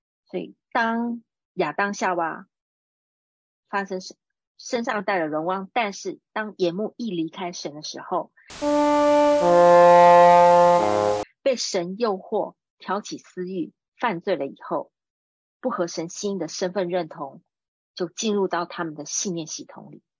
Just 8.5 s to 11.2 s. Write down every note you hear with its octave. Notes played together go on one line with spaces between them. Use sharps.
D4
F3
G#2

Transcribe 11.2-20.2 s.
被神诱惑，挑起私欲，犯罪了以后，不合神心的身份认同就进入到他们的信念系统里，